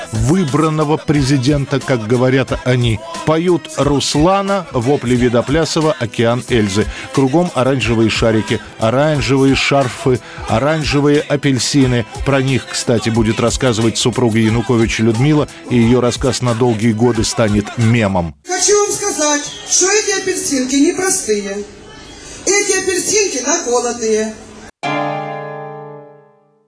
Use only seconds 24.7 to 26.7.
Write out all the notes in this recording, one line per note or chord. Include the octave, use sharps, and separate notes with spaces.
D3 G#3 F5 G5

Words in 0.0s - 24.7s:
выбранного президента, как говорят они. Поют Руслана, вопли Видоплясова, океан Эльзы. Кругом оранжевые шарики, оранжевые оранжевые шарфы, оранжевые апельсины. Про них, кстати, будет рассказывать супруга Януковича Людмила, и ее рассказ на долгие годы станет мемом. Хочу вам сказать, что эти апельсинки непростые. Эти апельсинки наколотые.